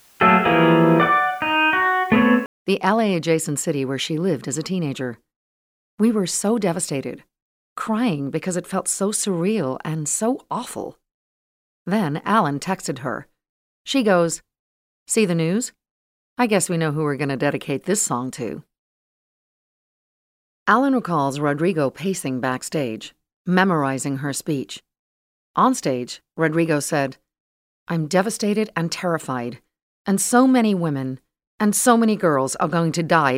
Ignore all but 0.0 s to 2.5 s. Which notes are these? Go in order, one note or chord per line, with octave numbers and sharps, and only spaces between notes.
F#3 A3 A#3 G#4 A4
E3 F3 G3 A#3 G#4
D5 F#5 D6
D#4
F#4
A3 B3 C4 C#5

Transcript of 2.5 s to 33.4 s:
the LA adjacent city where she lived as a teenager. We were so devastated crying because it felt so surreal and so awful. Then Allen texted her. She goes, See the news? I guess we know who we're going to dedicate this song to. Allen recalls Rodrigo pacing backstage, memorizing her speech. On stage, Rodrigo said, I'm devastated and terrified. and so many women and so many girls are going to die